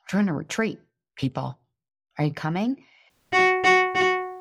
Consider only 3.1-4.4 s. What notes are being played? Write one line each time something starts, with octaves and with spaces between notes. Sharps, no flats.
F#4
F#4
F#4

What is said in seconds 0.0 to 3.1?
We're doing a retreat, people. Are you coming?